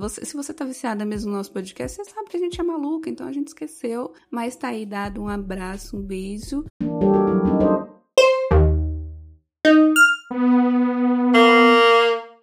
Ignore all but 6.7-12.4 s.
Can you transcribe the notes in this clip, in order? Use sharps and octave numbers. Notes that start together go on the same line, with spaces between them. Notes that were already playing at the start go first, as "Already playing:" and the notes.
E3 A#3 D4
G3 G4 A4 C#5
F#4 A#4
F#3 E4
A#3 C#4 D#4
D4 D#4 A4 C5 D#5
C5
D#2
D#4
F6
B3
A#3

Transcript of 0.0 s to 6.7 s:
Você- se você tá viciada mesmo no nosso podcast, você sabe que a gente é maluca, então a gente esqueceu. Mas tá aí dado um abraço, um beijo.